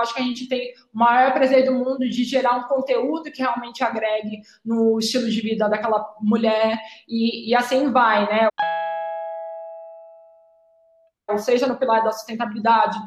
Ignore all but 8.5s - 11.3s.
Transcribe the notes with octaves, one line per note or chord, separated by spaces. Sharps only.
E5 G#5